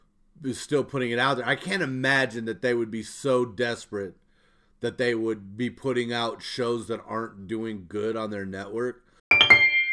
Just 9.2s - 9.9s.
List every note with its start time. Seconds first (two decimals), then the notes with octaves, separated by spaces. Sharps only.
9.31 D7
9.41 G7
9.50 C7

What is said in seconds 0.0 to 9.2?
still putting it out there. I can't imagine that they would be so desperate that they would be putting out shows that aren't doing good on their network.